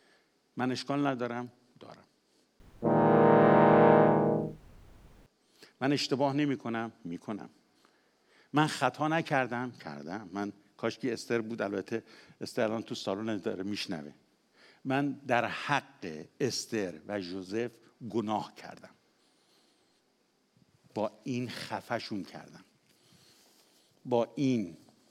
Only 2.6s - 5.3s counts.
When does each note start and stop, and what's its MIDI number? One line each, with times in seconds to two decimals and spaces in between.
2.84 4.50 46
2.84 4.50 51
2.84 4.50 52
2.84 4.50 56